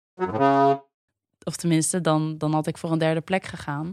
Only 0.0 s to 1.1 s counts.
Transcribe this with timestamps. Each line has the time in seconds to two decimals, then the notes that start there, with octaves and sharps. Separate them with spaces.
0.20 F#3
0.26 F#2
0.32 A2
0.38 C#3